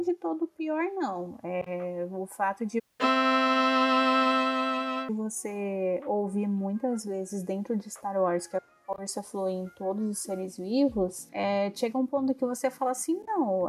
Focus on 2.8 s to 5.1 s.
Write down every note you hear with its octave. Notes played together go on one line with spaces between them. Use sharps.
C4 E5